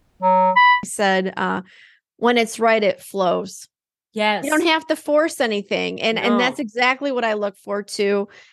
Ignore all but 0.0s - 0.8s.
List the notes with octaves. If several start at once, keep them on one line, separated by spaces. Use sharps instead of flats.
F#3
B5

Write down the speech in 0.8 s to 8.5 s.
said, uh, "When it's right, it flows." Yes. You don't have to force anything. And and that's exactly what I look for too.